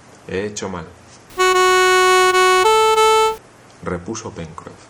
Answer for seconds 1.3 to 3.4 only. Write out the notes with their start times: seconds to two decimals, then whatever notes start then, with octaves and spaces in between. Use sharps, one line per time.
1.39 F#4
1.54 F#4
2.33 F#4
2.64 A4
2.96 A4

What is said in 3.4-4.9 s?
repuso Pencroff.